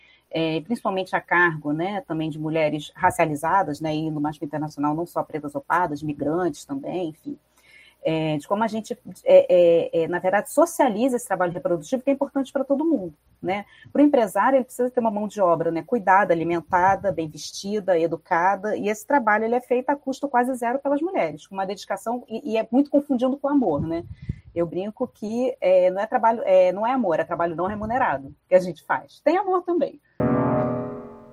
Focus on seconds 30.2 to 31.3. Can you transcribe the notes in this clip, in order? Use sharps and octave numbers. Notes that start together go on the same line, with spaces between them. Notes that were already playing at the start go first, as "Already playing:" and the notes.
Already playing: F#1 E2 B2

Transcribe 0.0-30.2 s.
É, principalmente a cargo, né, também de mulheres racializadas, né, indo mais para o internacional, não só pretas ou pardas, migrantes também, enfim, é, de como a gente, é, é, é, na verdade, socializa esse trabalho reprodutivo, que é importante para todo mundo. Né? Para o empresário, ele precisa ter uma mão de obra né, cuidada, alimentada, bem vestida, educada, e esse trabalho ele é feito a custo quase zero pelas mulheres, com uma dedicação, e, e é muito confundindo com amor. Né? Eu brinco que é, não é trabalho, é, não é amor, é trabalho não remunerado que a gente faz. Tem amor também,